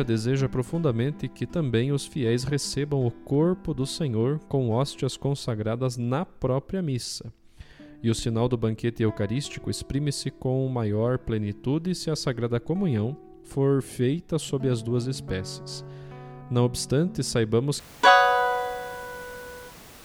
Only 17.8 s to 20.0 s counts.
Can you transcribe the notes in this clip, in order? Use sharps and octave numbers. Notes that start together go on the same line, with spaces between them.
B4 C#5 F#5 D#6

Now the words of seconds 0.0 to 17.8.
deseja profundamente que também os fiéis recebam o corpo do Senhor com hóstias consagradas na própria missa. E o sinal do banquete eucarístico exprime-se com maior plenitude se a Sagrada Comunhão for feita sob as duas espécies. Não obstante, saibamos